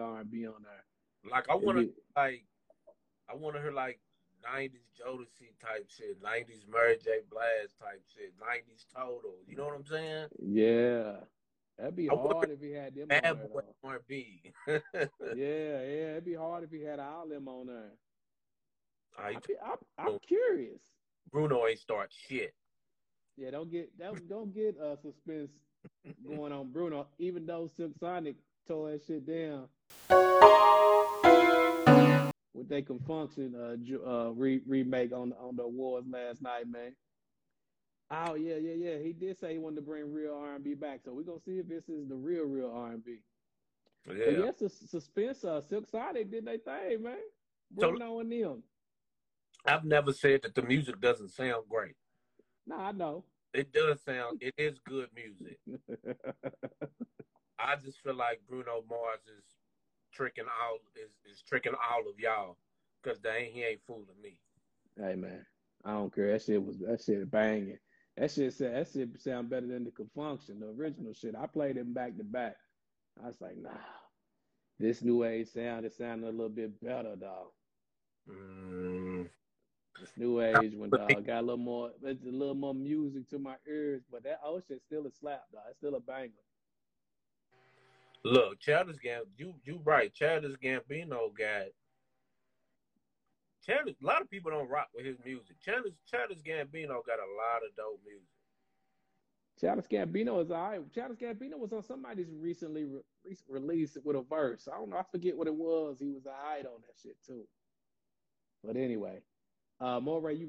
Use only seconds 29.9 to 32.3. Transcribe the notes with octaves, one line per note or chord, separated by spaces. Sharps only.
F#4 C#5
G#4 D#5 A#5 C6 D6
E4 F4 B4
D3 B3 C#4